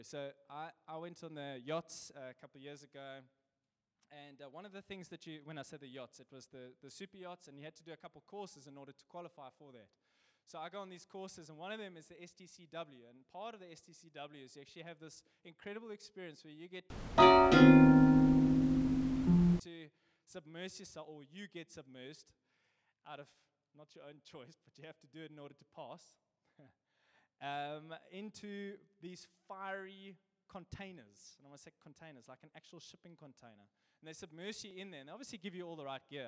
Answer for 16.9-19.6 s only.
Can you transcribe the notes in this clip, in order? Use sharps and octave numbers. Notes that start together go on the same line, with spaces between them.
C#4 F#4 D5 E5 A#5 D#6
D#3 B3 C4 F4
F3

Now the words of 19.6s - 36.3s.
to submerge yourself, or you get submerged out of not your own choice, but you have to do it in order to pass, um, into these fiery containers. And I want to say containers, like an actual shipping container. And they submerge you in there, and they obviously give you all the right gear.